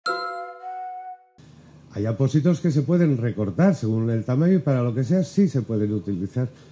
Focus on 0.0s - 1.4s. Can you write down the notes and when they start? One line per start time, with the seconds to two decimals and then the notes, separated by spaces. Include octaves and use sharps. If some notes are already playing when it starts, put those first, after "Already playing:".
0.06 F#4 B4 F5 E6 F6
0.61 F#5